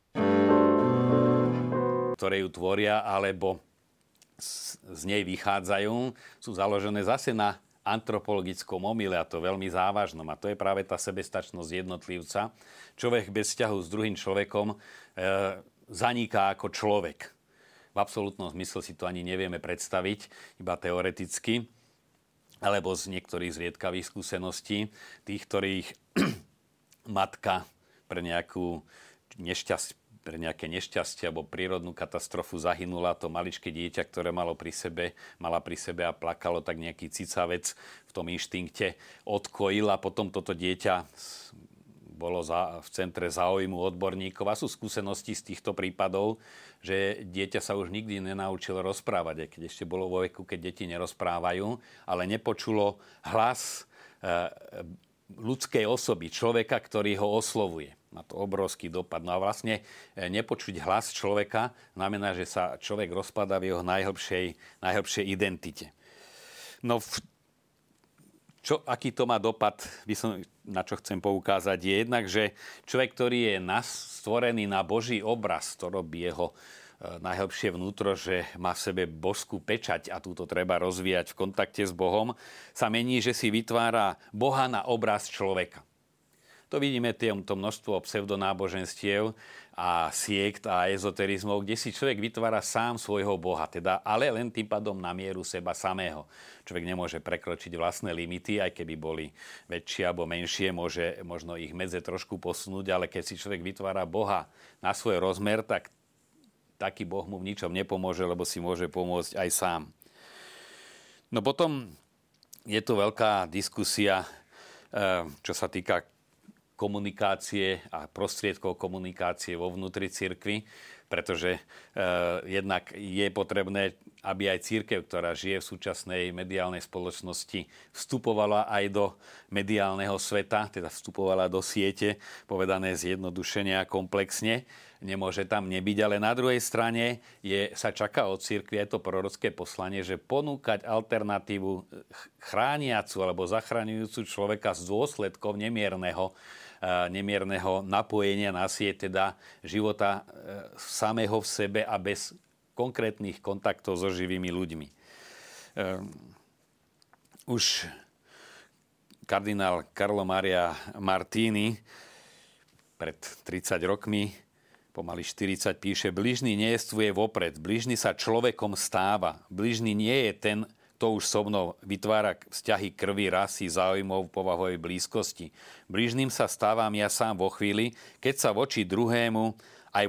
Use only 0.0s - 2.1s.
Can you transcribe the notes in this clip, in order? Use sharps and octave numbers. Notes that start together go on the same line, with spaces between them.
G2 A3
D4 F#4 A4 C5
B2 A3
D4 F#4 A4 C5
E3
B3 F#4 C5